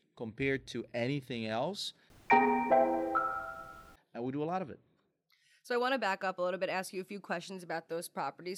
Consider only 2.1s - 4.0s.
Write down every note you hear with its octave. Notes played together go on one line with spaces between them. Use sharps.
B3 G#4 G5 A#5 A#6 D7
E4 B4 C5 E5 G5
E6 F6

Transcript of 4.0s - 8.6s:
and we do a lot of it. So I want to back up a little bit, ask you a few questions about those properties.